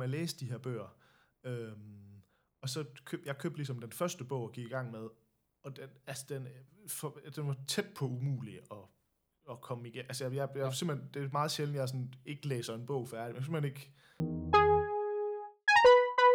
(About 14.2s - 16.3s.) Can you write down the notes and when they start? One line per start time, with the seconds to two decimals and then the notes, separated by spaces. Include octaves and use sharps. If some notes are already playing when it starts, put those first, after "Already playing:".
Already playing: E2 D#3
14.53 G#4 G#5
15.68 G#5
15.76 A#5
15.84 B4 B5
16.18 B4 B5